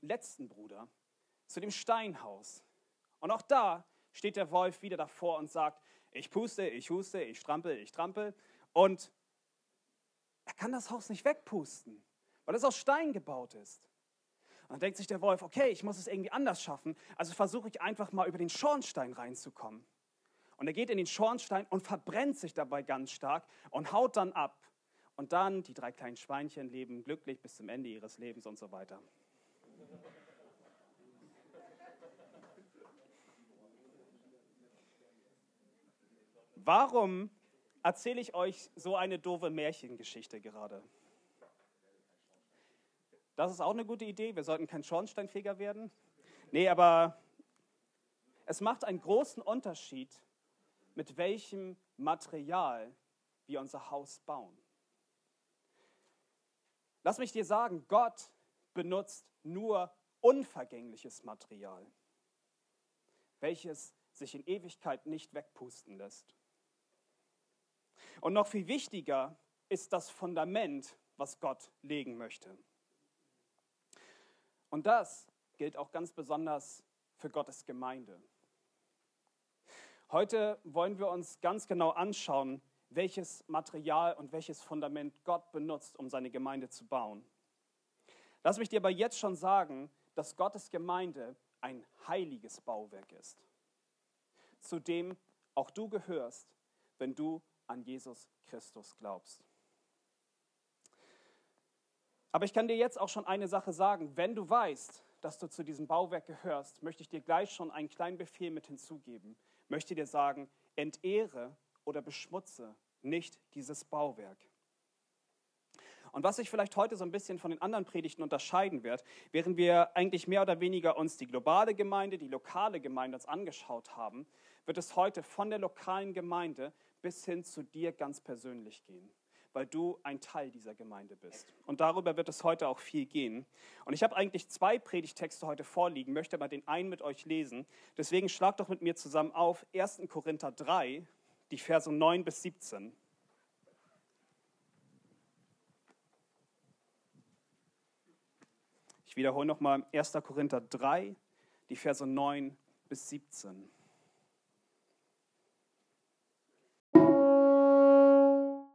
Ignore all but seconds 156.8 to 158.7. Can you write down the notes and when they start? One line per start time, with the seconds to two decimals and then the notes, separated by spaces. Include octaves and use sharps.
156.95 C#4 E4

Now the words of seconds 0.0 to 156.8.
letzten Bruder, zu dem Steinhaus. Und auch da steht der Wolf wieder davor und sagt, ich puste, ich huste, ich strampel, ich trampel. Und er kann das Haus nicht wegpusten, weil es aus Stein gebaut ist. Und dann denkt sich der Wolf, okay, ich muss es irgendwie anders schaffen, also versuche ich einfach mal über den Schornstein reinzukommen. Und er geht in den Schornstein und verbrennt sich dabei ganz stark und haut dann ab. Und dann die drei kleinen Schweinchen leben glücklich bis zum Ende ihres Lebens und so weiter. Warum erzähle ich euch so eine doofe Märchengeschichte gerade? Das ist auch eine gute Idee. Wir sollten kein Schornsteinfeger werden. Nee, aber es macht einen großen Unterschied, mit welchem Material wir unser Haus bauen. Lass mich dir sagen, Gott benutzt nur unvergängliches Material, welches sich in Ewigkeit nicht wegpusten lässt. Und noch viel wichtiger ist das Fundament, was Gott legen möchte. Und das gilt auch ganz besonders für Gottes Gemeinde. Heute wollen wir uns ganz genau anschauen, welches Material und welches Fundament Gott benutzt, um seine Gemeinde zu bauen. Lass mich dir aber jetzt schon sagen, dass Gottes Gemeinde ein heiliges Bauwerk ist, zu dem auch du gehörst, wenn du an Jesus Christus glaubst. Aber ich kann dir jetzt auch schon eine Sache sagen. Wenn du weißt, dass du zu diesem Bauwerk gehörst, möchte ich dir gleich schon einen kleinen Befehl mit hinzugeben. Möchte dir sagen, entehre oder beschmutze nicht dieses Bauwerk. Und was sich vielleicht heute so ein bisschen von den anderen Predigten unterscheiden wird, während wir eigentlich mehr oder weniger uns die globale Gemeinde, die lokale Gemeinde uns angeschaut haben, wird es heute von der lokalen Gemeinde bis hin zu dir ganz persönlich gehen, weil du ein Teil dieser Gemeinde bist. Und darüber wird es heute auch viel gehen. Und ich habe eigentlich zwei Predigtexte heute vorliegen, möchte aber den einen mit euch lesen. Deswegen schlag doch mit mir zusammen auf 1. Korinther 3, die Verse 9 bis 17. Ich wiederhole nochmal 1. Korinther 3, die Verse 9 bis 17.